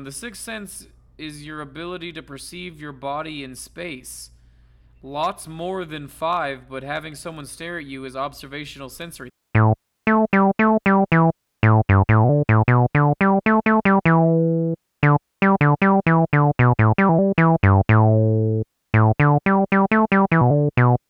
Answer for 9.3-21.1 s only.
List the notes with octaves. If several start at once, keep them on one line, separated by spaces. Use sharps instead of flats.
A2
A3
G3
A3
G3
E3
A2
G2
A2
B2
D3
A2
B2
D3
G3
A3
A3
G3
E3
D3
G3
D3
G3
E3
D3
B2
A2
G3
E3
G3
E3
G2
A2
A2
D3
G3
G3
A3
G3
E3
B2
D3
B2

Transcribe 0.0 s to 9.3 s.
The sixth sense is your ability to perceive your body in space. Lots more than five, but having someone stare at you is observational sensory.